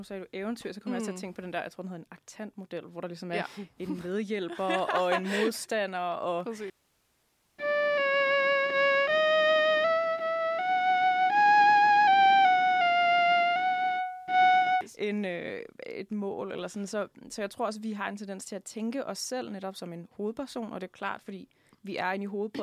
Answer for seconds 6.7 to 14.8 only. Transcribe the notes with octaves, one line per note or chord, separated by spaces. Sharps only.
D5
C#5
C#5
D#5
E5
E5
F#5
G#5
G5
F#5
F5
F#5
F#5